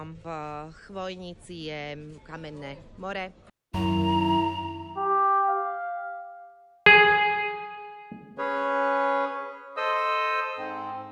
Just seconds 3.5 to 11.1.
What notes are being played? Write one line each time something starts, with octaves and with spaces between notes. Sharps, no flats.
F#2 D#3 A#3 E4 A#5
G4
F5
G#4
C#4 G#4 B4 C#5
A4 C5 D#5 D#6 E6
G#2 C4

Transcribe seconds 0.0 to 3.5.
v Chvojnici je kamenné more.